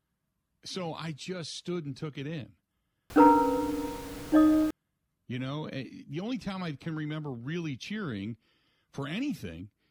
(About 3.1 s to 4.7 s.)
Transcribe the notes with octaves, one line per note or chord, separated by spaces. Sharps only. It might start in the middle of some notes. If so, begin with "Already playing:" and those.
C#4 D4 A#4 B4 A5 A#5
D#4 C#5 D#5 D#6